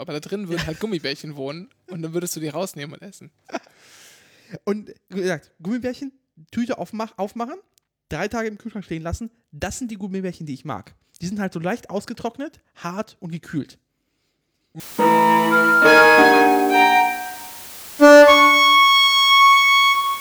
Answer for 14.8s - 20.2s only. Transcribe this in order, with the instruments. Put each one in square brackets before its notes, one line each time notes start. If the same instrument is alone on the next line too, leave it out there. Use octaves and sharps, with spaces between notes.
[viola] E3 [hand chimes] A3 B4 [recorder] A#5
[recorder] F6
[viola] D#3 G#5 [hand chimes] D#5 F#6
[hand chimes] A#3 D4 G4 [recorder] F#5
[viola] G5 A#5
[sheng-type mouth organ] D4
C#6